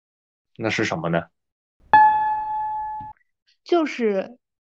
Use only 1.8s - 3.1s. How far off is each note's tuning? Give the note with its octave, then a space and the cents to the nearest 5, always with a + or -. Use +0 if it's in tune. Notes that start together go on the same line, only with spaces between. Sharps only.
A5 -40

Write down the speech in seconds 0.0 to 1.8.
那是什么呢？